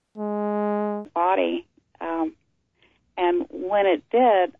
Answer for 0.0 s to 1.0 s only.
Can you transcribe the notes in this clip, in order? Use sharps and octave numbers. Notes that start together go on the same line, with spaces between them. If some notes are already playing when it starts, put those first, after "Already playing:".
G#3